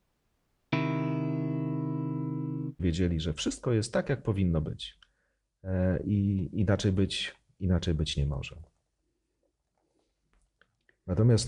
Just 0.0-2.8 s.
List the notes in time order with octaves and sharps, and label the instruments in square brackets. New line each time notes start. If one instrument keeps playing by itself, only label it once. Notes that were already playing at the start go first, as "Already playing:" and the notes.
[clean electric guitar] C3 D#3 E4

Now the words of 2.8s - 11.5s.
wiedzieli, że wszystko jest tak, jak powinno być. E, I inaczej być, inaczej być nie może. Natomiast